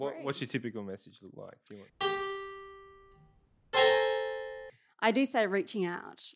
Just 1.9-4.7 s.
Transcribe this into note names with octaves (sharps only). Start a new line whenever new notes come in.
G4
A4 C5 G5 G#5 A#5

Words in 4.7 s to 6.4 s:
If you want? I do say reaching out.